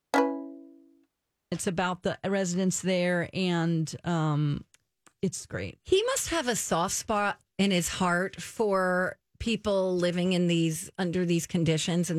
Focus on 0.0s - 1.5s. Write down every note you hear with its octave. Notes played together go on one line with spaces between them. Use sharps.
C#4 E4 B4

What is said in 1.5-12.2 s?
it's about the residents there, and um, it's great. he must have a soft spot in his heart for people living in these under these conditions in